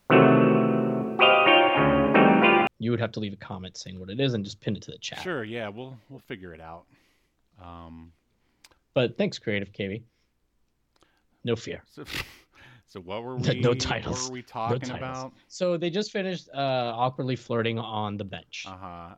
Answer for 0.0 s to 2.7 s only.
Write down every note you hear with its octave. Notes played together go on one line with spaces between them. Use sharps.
C3 D#3 E3 F#3 A3 F#4
F#4 G4 B4 C5 D#5 F5
D#4 F4 C#5 G5
D2 C#3 C#4
E3 G3 A3 C4 D#4 F#4
F4 G4 B4 F5